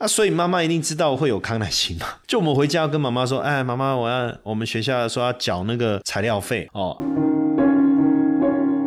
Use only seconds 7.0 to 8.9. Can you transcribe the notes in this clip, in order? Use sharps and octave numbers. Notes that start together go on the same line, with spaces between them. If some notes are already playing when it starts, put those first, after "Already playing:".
Already playing: D#3 C#4 F4
D#3
C#4 F4 C#5
D#3
C#4 F4 C#5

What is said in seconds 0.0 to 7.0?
啊所以妈妈一定知道会有康乃馨嘛？就我们回家要跟妈妈说：“哎，妈妈，我要我们学校说要缴那个材料费哦。